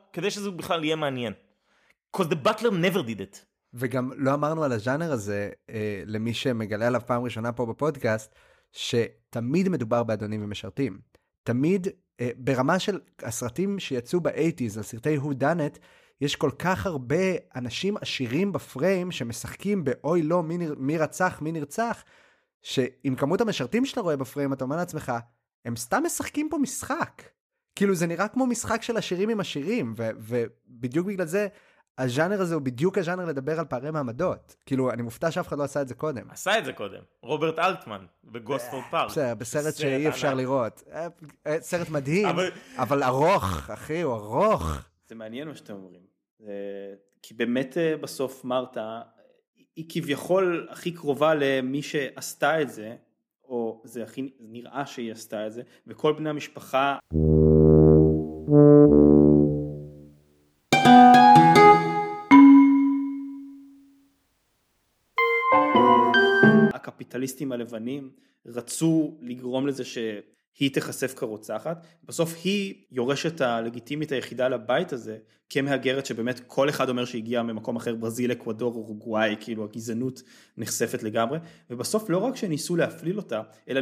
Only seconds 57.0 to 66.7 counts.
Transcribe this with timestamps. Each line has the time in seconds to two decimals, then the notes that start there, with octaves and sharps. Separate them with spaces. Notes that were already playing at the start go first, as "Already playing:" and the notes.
57.13 D#2
58.50 D3
58.88 D2
60.72 G5
60.85 B3
61.14 G#5
61.35 E3
61.55 G#4
62.31 C#4 B5
65.18 A#4 C6
65.52 D4 C5 F#5 A5
65.75 A#2 A#3 B3 F#4 B5
66.14 G4 G6
66.43 D#3 G#3 A3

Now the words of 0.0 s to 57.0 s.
כדי שזה בכלל יהיה מעניין. Because the butler never did it. וגם לא אמרנו על הז'אנר הזה אה, למי שמגלה עליו פעם ראשונה פה בפודקאסט שתמיד מדובר באדונים ומשרתים. תמיד אה, ברמה של הסרטים שיצאו באייטיז, הסרטי הו דאנט, יש כל כך הרבה אנשים עשירים בפריים שמשחקים באוי לא מי, נר, מי רצח מי נרצח, שעם כמות המשרתים שאתה רואה בפריים אתה אומר לעצמך הם סתם משחקים פה משחק. כאילו זה נראה כמו משחק של עשירים עם עשירים ובדיוק בגלל זה הז'אנר הזה הוא בדיוק הז'אנר לדבר על פערי מעמדות כאילו אני מופתע שאף אחד לא עשה את זה קודם. עשה את זה קודם, רוברט אלטמן בגוסטפורד פארק. בסדר, בסרט שאי אפשר לראות. אה, אה, סרט מדהים, אבל ארוך, אחי, הוא ארוך. זה מעניין מה שאתם אומרים. כי באמת אה, בסוף מרתה, היא כביכול הכי קרובה למי שעשתה את זה, או זה הכי נראה שהיא עשתה את זה, וכל בני המשפחה